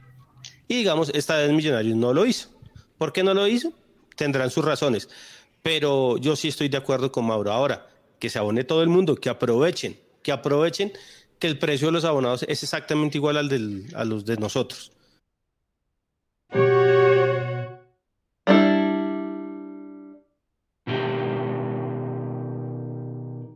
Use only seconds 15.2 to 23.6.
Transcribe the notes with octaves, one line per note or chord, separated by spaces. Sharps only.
B2 F#4 G4 C#5
G3 D4 E4
B2 D#3 G4